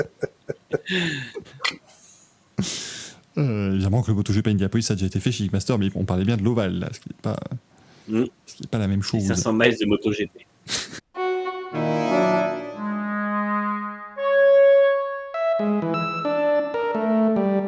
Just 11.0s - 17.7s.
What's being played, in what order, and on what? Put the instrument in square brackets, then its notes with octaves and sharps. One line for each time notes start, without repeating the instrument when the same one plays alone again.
[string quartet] F#4
[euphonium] A#2 [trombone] D#3 [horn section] D#4 E4
[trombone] F#3 [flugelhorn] D4
[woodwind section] G#3
C#5
[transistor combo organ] E5
G#3
E3
E6
D4
A#4
A3
G3